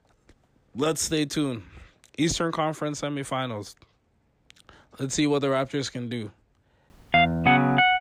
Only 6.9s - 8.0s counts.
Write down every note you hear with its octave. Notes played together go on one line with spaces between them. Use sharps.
E2 F5
C#3 F#3 B3 F#5
F#5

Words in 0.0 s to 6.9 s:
Let's stay tuned. Eastern Conference semifinals. Let's see what the Raptors can do.